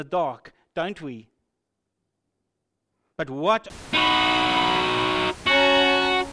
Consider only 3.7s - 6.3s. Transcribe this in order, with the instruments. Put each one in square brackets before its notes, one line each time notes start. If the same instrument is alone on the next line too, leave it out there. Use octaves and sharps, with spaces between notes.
[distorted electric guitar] D#4 F#4 [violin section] B5
[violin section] C#4 A5 A#5 [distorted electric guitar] F#4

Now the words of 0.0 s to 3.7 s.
dark, don't we? But what